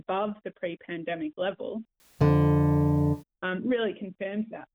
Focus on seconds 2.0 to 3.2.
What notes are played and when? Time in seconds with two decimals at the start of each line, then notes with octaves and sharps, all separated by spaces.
2.21 F2 D3